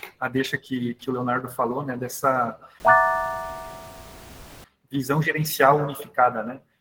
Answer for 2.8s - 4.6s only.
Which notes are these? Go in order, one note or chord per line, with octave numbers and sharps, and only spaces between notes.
E5 F#5 A#5 D6 F#6 A6